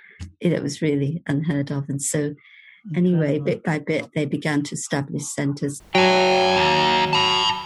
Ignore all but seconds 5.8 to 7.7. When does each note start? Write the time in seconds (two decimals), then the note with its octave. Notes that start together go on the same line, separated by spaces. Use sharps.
5.95 F#3 G5 A5
6.57 D#2
7.13 A5 B5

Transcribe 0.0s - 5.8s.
it was really unheard of. And so, anyway, bit by bit, they began to establish centres.